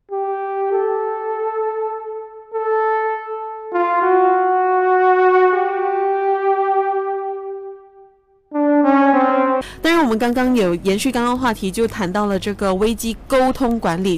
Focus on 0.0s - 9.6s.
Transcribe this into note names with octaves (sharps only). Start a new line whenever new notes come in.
G4
A4
A4
F4
F#4
G4
D4
C#4
C4